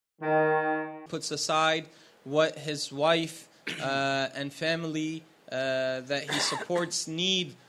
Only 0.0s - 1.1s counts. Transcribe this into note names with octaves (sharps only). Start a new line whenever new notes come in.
D#3